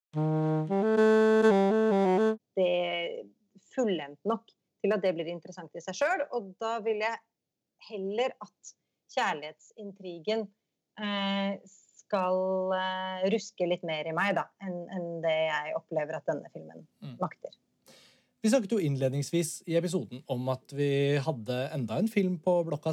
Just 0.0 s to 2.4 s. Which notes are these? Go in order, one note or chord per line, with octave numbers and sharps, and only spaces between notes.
D#3
G3
A3
A3
A3
G3
A3
G3
F#3
A3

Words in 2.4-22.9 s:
det fullendt nok til at det blir interessant i seg sjøl. Og da vil jeg heller at kjærlighetsintrigen eh, skal uh, ruske litt mer i meg da, enn en det jeg opplever at denne filmen mm. Vi snakket jo innledningsvis i episoden om at vi hadde enda en film på blokka